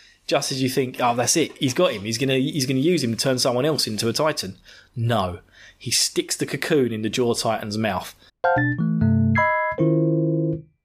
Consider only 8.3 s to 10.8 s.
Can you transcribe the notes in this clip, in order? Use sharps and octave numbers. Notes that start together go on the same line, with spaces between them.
C5 F5 F#5 A5 F6 G6
B2 D4 A6
E3 A3
G2 C3 A3
D#5 B5 E6 G#6 C7
D#3 C#4 E4 F4 A#4 C5